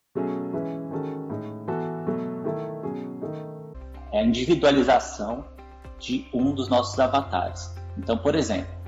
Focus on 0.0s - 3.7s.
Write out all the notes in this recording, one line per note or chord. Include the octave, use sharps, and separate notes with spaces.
B2 F#3 A3 C#4 G#4
E3 G#3 C#4 E4 B4
D#3 G#3 C#4 F#4 A4
A2 G#3 D#4
E3 B3 F#4 A4
B2 F#3 A3
D#3 A3 E4 A4
B2 F#3 C#4 G#4
D#3 A3 D#4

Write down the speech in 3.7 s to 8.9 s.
é a individualização de um dos nossos avatares. Então, por exemplo,